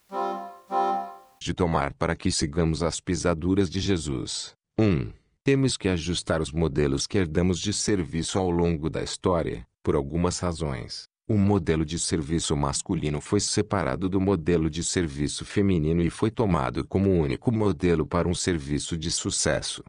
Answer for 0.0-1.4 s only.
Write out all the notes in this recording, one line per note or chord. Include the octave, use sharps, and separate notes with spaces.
G3 C4 F4
G3 C4 F4